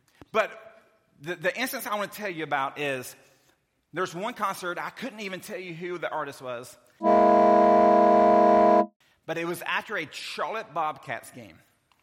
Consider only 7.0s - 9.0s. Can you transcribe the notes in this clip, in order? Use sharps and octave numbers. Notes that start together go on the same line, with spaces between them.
G#3 A#3 E4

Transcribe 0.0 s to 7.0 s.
but the, the instance I want to tell you about is there's one concert I couldn't even tell you who the artist was,